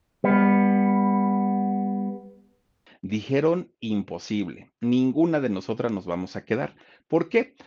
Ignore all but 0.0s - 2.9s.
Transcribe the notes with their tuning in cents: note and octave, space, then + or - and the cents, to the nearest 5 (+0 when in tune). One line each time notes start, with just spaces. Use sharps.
G3 +30 B3 +0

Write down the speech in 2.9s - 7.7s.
dijeron imposible, ninguna de nosotras nos vamos a quedar. ¿Por qué?